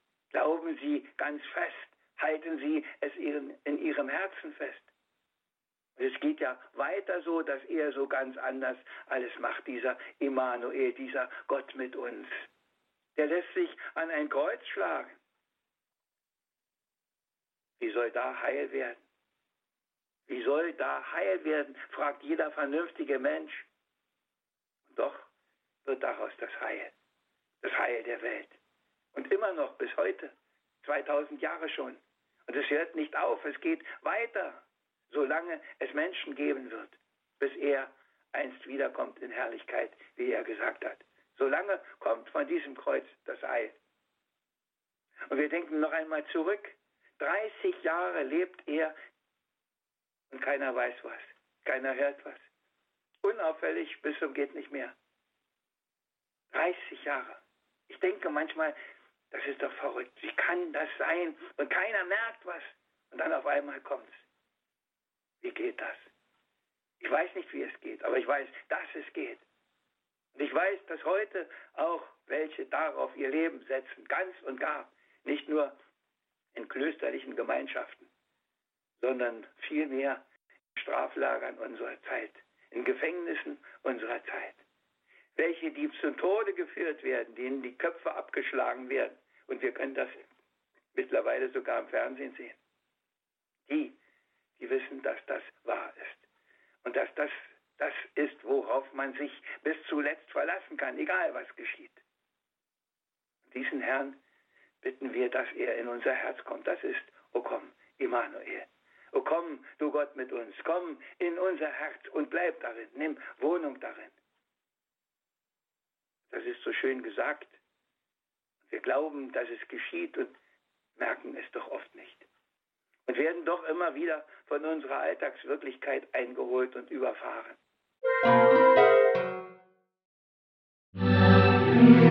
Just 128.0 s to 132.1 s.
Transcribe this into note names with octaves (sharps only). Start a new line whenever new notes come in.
A#4 C5
B2 A#3 F5
C4 E4
G#4 E5 F#5
F#3
G2 F#3 B3 G4 A5 E6
B2 E3 A#3 B3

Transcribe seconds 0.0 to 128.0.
Glauben Sie ganz fest, halten Sie es in Ihrem Herzen fest. Es geht ja weiter so, dass er so ganz anders alles macht, dieser Immanuel, dieser Gott mit uns. Der lässt sich an ein Kreuz schlagen. Wie soll da heil werden? Wie soll da heil werden, fragt jeder vernünftige Mensch. Und doch wird daraus das Heil, das Heil der Welt. Und immer noch bis heute, 2000 Jahre schon. Und es hört nicht auf, es geht weiter, solange es Menschen geben wird, bis er einst wiederkommt in Herrlichkeit, wie er gesagt hat. Solange kommt von diesem Kreuz das Heil. Und wir denken noch einmal zurück. 30 Jahre lebt er und keiner weiß was. Keiner hört was. Unauffällig bis zum geht nicht mehr. 30 Jahre. Ich denke manchmal, das ist doch verrückt. Wie kann das sein? Und keiner merkt was. Und dann auf einmal kommt's. Wie geht das? Ich weiß nicht, wie es geht, aber ich weiß, dass es geht. Und ich weiß, dass heute auch welche darauf ihr Leben setzen, ganz und gar. Nicht nur in klösterlichen Gemeinschaften, sondern vielmehr in Straflagern unserer Zeit, in Gefängnissen unserer Zeit. Welche, die zum Tode geführt werden, denen die Köpfe abgeschlagen werden. Und wir können das mittlerweile sogar im Fernsehen sehen. Die, die wissen, dass das wahr ist. Und dass das das ist, worauf man sich bis zuletzt verlassen kann, egal was geschieht. Diesen Herrn bitten wir, dass er in unser Herz kommt. Das ist, o komm, Immanuel. O komm, du Gott mit uns, komm in unser Herz und bleib darin, nimm Wohnung darin. Das ist so schön gesagt. Wir glauben, dass es geschieht und merken es doch oft nicht und werden doch immer wieder von unserer Alltagswirklichkeit eingeholt und überfahren.